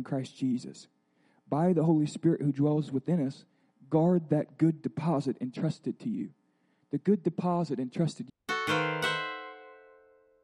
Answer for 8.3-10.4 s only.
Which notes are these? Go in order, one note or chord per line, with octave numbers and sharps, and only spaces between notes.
F#4 A4
D#3 B4 C5 F5 G5
C5 E5 F#5